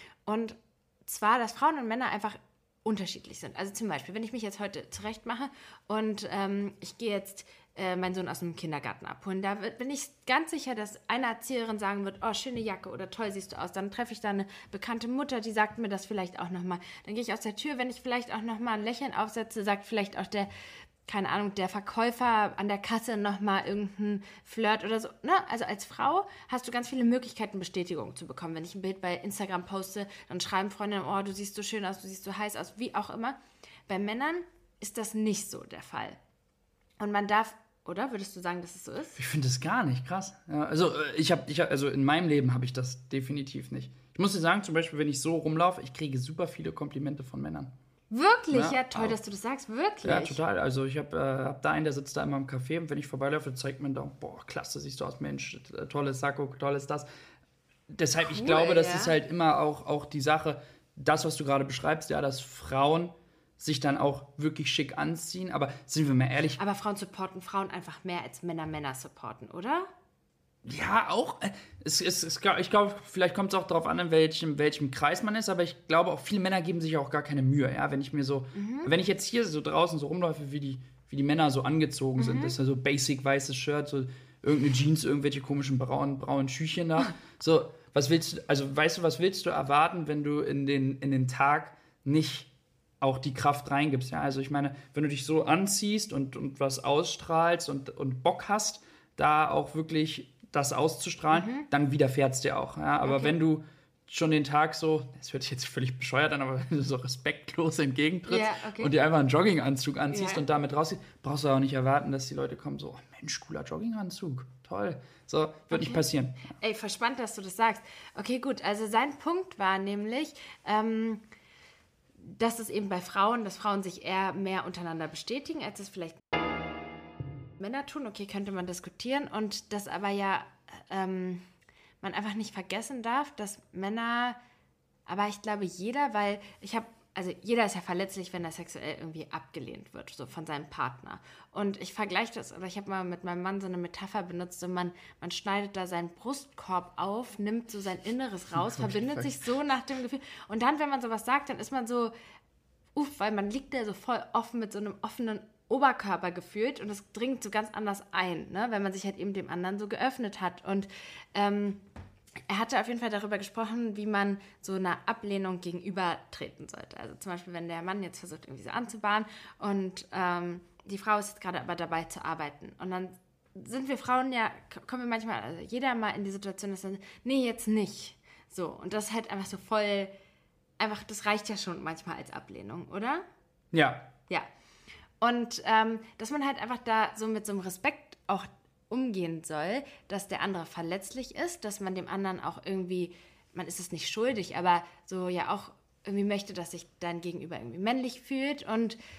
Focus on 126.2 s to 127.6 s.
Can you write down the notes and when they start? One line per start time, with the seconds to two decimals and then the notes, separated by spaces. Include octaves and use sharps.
126.33 D#2 E3 D4 G#4 F5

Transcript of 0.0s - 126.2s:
und zwar, dass Frauen und Männer einfach unterschiedlich sind. Also zum Beispiel, wenn ich mich jetzt heute zurecht mache und ähm, ich gehe jetzt äh, meinen Sohn aus dem Kindergarten abholen, da bin ich ganz sicher, dass eine Erzieherin sagen wird, oh, schöne Jacke oder toll siehst du aus. Dann treffe ich da eine bekannte Mutter, die sagt mir das vielleicht auch nochmal. Dann gehe ich aus der Tür, wenn ich vielleicht auch nochmal ein Lächeln aufsetze, sagt vielleicht auch der keine Ahnung, der Verkäufer an der Kasse nochmal irgendein Flirt oder so. Ne? Also als Frau hast du ganz viele Möglichkeiten, Bestätigung zu bekommen. Wenn ich ein Bild bei Instagram poste, dann schreiben Freundinnen, oh, du siehst so schön aus, du siehst so heiß aus, wie auch immer. Bei Männern ist das nicht so der Fall. Und man darf, oder? Würdest du sagen, dass es so ist? Ich finde es gar nicht krass. Ja, also äh, ich habe, ich hab, also in meinem Leben habe ich das definitiv nicht. Ich muss dir sagen, zum Beispiel, wenn ich so rumlaufe, ich kriege super viele Komplimente von Männern. Wirklich? Ja, ja toll, auch. dass du das sagst. Wirklich? Ja, total. Also ich habe äh, hab da einen, der sitzt da immer im Café und wenn ich vorbeilaufe, zeigt mir da, boah, klasse, siehst du aus, Mensch, äh, tolles Sakko, tolles das. Deshalb, cool, ich glaube, das ja. ist halt immer auch, auch die Sache, das, was du gerade beschreibst, ja, dass Frauen sich dann auch wirklich schick anziehen. Aber sind wir mal ehrlich. Aber Frauen supporten Frauen einfach mehr als Männer Männer supporten, oder? Ja, auch. Äh, es, es, es, ich glaube, vielleicht kommt es auch darauf an, in welchem, welchem Kreis man ist, aber ich glaube auch, viele Männer geben sich auch gar keine Mühe. Ja, wenn ich mir so, mhm. wenn ich jetzt hier so draußen so rumläufe, wie die, wie die Männer so angezogen mhm. sind, das ist ja so basic weißes Shirt, so irgendeine Jeans, irgendwelche komischen braunen, braunen Schüchchen da. so, was willst du, also weißt du, was willst du erwarten, wenn du in den, in den Tag nicht auch die Kraft reingibst? Ja, also ich meine, wenn du dich so anziehst und, und was ausstrahlst und, und Bock hast, da auch wirklich das auszustrahlen, mhm. dann widerfährt es dir auch. Ja? Aber okay. wenn du schon den Tag so, das hört sich jetzt völlig bescheuert an, aber wenn du so respektlos entgegentrittst yeah, okay. und dir einfach einen Jogginganzug anziehst yeah. und damit rausziehst, brauchst du auch nicht erwarten, dass die Leute kommen so, oh Mensch, cooler Jogginganzug, toll. So, wird okay. nicht passieren. Ey, verspannt, dass du das sagst. Okay, gut, also sein Punkt war nämlich, ähm, dass es eben bei Frauen, dass Frauen sich eher mehr untereinander bestätigen, als es vielleicht